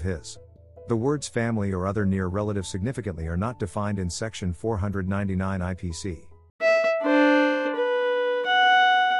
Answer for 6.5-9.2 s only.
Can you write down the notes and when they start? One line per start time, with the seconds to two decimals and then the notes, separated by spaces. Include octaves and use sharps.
6.62 E5
7.03 D4 C5
7.76 B4
8.46 F#5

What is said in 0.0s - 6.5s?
his. The words family or other near relative significantly are not defined in section 499 IPC.